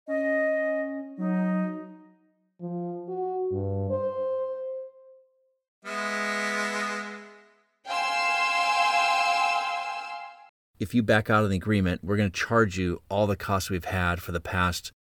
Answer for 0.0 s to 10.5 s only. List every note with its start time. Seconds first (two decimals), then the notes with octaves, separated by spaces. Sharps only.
0.08 C#4 D#5
1.18 F#3 D#4
2.61 F3
3.08 F#4
3.51 G2
3.90 C5
5.85 G#3 B3 E5
7.87 F5 G5 G#5 C6 E6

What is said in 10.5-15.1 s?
if you back out of the agreement, we're going to charge you all the costs we've had for the past